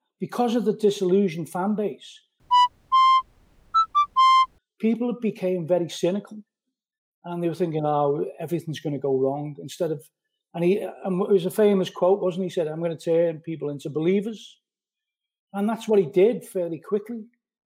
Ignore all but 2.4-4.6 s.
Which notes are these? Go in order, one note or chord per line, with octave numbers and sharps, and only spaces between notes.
B5
C6
E6
D6
C6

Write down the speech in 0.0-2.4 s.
because of the disillusioned fan base,